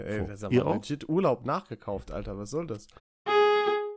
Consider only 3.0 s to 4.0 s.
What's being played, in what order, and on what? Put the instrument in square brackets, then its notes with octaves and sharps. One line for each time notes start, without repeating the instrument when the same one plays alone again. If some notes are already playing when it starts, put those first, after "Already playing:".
[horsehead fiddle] G#4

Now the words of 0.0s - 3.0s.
Ey, das aber auch? legit Urlaub nachgekauft, Alter. Was soll das?